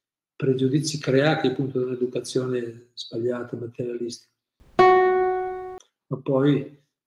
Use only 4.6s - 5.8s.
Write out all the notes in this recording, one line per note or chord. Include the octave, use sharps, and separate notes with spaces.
F#4